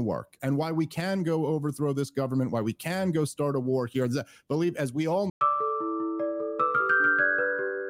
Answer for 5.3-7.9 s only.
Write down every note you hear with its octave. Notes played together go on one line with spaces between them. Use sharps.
D5 D6 E6
A4
E4
E4
D5
A4
B4 D6 E6
D#6 F6
G4
F6 G6
D4 F6 G6
D5 F#6 G#6
B4
G4